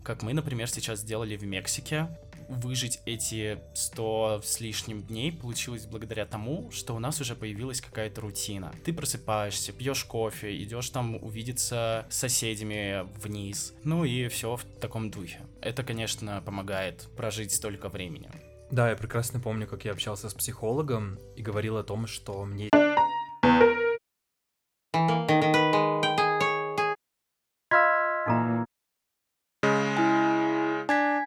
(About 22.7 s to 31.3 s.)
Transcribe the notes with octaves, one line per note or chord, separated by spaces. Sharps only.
D4
A#5
E2
A#4
E3
A#3
D#3
D#3
B4
G#3
G5
G#4
C#5
G#4
F4 D#5 F5 C6 E6 F6 G#6 B6
A#2 E3 D#4 A4 A#5
C#3 G#3
E4 G#5
D4 G#5 G#6 B6